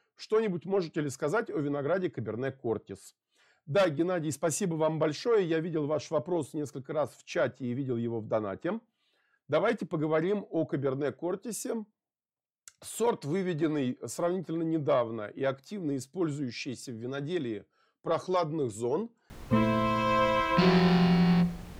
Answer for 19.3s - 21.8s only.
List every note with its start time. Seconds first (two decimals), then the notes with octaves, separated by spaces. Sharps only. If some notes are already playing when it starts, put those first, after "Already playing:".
19.51 A#2 A3 E4 C5
20.58 F3 F#3 F#4 G4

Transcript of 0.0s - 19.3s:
Что-нибудь можете ли сказать о винограде Каберне Кортис? Да, Геннадий, спасибо вам большое. Я видел ваш вопрос несколько раз в чате и видел его в донате. Давайте поговорим о Каберне Кортисе. Сорт, выведенный сравнительно недавно и активно использующийся в виноделии прохладных зон.